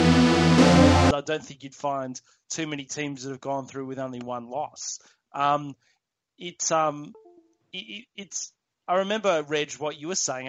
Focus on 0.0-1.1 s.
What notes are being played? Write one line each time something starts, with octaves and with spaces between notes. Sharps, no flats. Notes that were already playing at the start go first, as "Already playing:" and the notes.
Already playing: F2 E3 B3
F2 D3 F3 C4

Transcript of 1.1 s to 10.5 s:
I don't think you'd find too many teams that have gone through with only one loss. Um, it's um, it, it's. I remember, Reg, what you were saying.